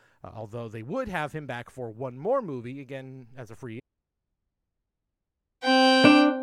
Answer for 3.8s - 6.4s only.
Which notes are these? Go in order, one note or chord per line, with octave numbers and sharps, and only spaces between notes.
C4 G5
D4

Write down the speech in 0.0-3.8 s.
Uh, although they would have him back for one more movie, again as a free